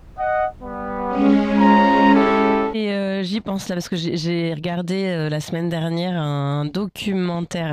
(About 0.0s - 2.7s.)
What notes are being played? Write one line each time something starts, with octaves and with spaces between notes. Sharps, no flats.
D#5 F#5
G3 B3
G#3 C#4
F4 C5 A#5
E4 G4 A4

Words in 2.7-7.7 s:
euh, j'y pense là parce que j'ai- j'ai regardé euh, la semaine dernière un documentaire.